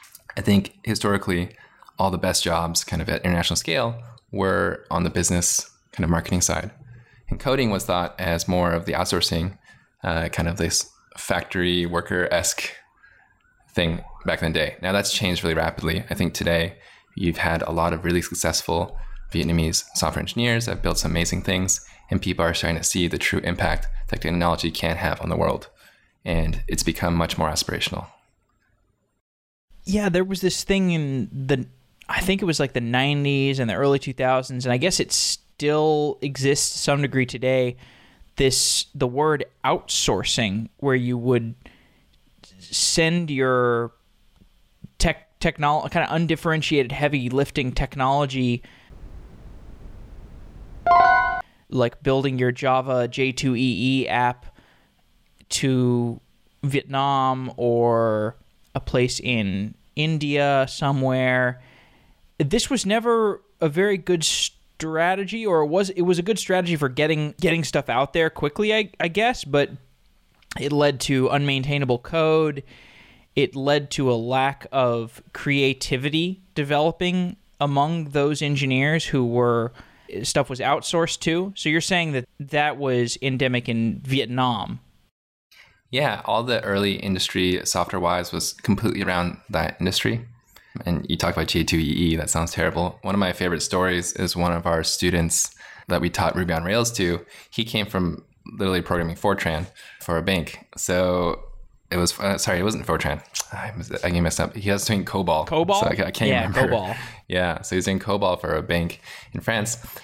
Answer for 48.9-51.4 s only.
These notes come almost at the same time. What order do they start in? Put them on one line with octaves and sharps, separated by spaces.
F5 C6 B5 F#5 F#6